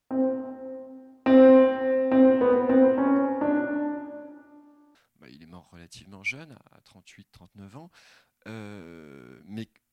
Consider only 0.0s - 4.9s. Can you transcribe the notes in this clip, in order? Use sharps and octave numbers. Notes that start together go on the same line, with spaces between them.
C4
C4
C4
B3
C4
C#4
D4